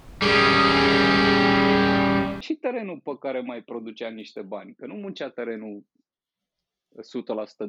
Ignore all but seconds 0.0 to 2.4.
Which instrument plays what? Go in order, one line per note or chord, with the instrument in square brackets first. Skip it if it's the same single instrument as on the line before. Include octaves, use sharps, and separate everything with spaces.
[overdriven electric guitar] G3 C#4 [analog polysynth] G#4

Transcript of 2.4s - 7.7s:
și terenul pe care mai producea niște bani, că nu muncea terenul 100%